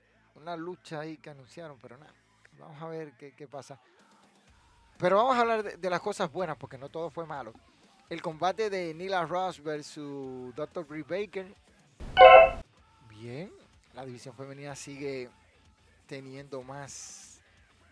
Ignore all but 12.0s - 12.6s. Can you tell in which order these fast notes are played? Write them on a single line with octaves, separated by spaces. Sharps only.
F#5 C5 E5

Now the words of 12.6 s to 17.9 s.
Bien, la división femenina sigue teniendo más